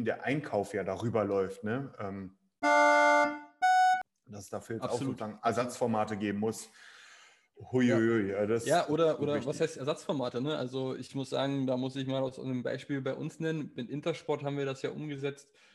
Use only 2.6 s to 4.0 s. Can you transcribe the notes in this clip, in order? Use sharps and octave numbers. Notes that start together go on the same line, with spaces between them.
D4 F5
F#5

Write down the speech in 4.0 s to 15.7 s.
dass es dafür auch sozusagen Ersatzformate geben muss, Huiuiui, ja. ja, ja oder, oder was heißt Ersatzformate? Ne? Also ich muss sagen, da muss ich mal aus einem Beispiel bei uns nennen. Mit Intersport haben wir das ja umgesetzt.